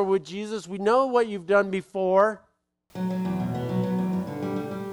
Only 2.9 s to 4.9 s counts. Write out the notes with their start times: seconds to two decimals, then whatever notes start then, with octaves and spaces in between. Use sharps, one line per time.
2.95 F#3
3.10 F#3
3.25 E2
3.40 B2
3.55 B3
3.69 F#3
3.83 F#3
3.98 E2
4.13 G2
4.27 D3
4.42 G3
4.56 G3
4.71 G3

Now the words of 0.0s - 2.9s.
with Jesus, we know what you've done before.